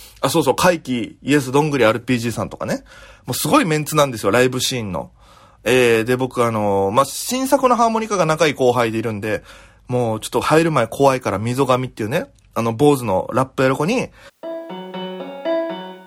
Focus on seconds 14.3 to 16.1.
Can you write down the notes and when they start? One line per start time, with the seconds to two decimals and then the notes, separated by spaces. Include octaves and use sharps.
14.43 E4
14.69 F#3
14.94 F#3
15.20 C#4
15.45 E4
15.69 F#3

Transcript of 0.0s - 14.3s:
あ、そうそう、怪奇、イエスどんぐり RPG さんとかね。もうすごいメンツなんですよ、ライブシーンの。えー、で、僕あのー、まあ、新作のハーモニカが仲いい後輩でいるんで、もうちょっと入る前怖いから溝上っていうね、あの、坊主のラップやる子に、